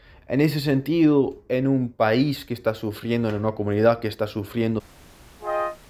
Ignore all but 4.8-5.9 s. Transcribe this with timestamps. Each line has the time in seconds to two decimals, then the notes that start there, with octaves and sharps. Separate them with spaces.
5.41 F4 G#4 D#5 G5